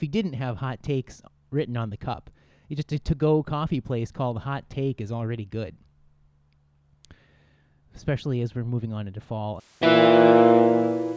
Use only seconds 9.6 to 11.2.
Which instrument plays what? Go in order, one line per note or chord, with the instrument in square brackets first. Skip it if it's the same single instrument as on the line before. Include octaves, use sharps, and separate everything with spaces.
[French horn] A#2 [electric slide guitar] E4 B4 E5